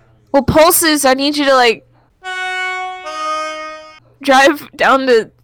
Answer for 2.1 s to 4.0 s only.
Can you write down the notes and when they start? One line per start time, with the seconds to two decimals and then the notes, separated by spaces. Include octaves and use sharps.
2.24 F#4
3.05 D#4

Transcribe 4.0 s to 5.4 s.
drive down to.